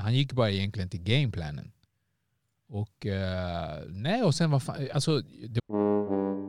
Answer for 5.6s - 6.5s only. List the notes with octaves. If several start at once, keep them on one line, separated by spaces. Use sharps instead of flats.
G#2
G2